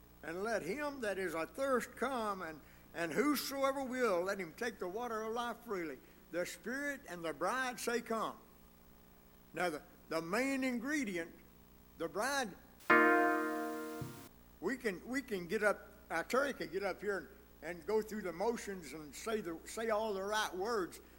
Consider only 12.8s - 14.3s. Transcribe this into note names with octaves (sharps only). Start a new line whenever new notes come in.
A#3 D#4 F4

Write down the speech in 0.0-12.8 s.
and let him that is athirst come, and, and whosoever will, let him take the water of life freely. The Spirit and the bride say, Come. Now, the, the main ingredient, the bride,